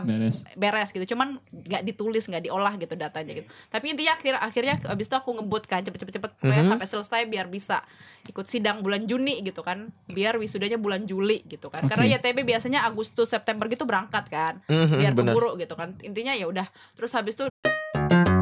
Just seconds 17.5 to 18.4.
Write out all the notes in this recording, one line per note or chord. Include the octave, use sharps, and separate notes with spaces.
D#5
D2
F3
F#2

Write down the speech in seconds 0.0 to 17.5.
Beres. beres gitu. Cuman nggak ditulis, nggak diolah gitu datanya gitu. Tapi intinya akhir akhirnya abis itu aku ngebut kan cepet-cepet pokoknya Mhm. sampai selesai biar bisa ikut sidang bulan Juni gitu kan. Biar wisudanya bulan Juli gitu kan. Oke. Karena YTB biasanya Agustus September gitu berangkat kan. Mhm, biar bener. keburu gitu kan. Intinya ya udah. Terus habis itu